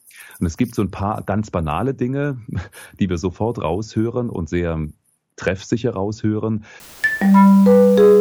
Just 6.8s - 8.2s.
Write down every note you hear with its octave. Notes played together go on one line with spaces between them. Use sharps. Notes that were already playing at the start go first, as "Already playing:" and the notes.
A6
G3
B5
B4
G#4